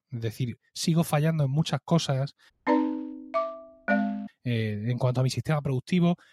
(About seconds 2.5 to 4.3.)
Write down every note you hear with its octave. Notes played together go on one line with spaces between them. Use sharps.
C4 D#4 B4 D5 A#5
E5 D6
G#3 C4 D5 F5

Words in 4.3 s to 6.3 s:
eh, en cuanto a mi sistema productivo.